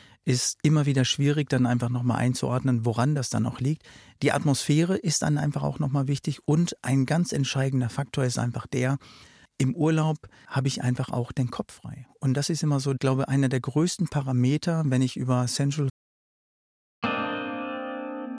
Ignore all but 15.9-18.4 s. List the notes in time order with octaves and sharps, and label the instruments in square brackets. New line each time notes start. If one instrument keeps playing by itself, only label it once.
[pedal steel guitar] A#3 C4 D4 D#5